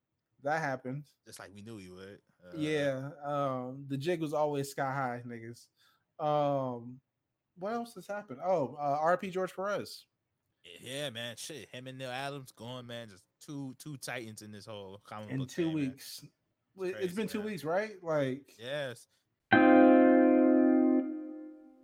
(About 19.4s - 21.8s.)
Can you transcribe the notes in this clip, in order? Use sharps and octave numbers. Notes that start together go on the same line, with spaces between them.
C4 D#4 F4 G5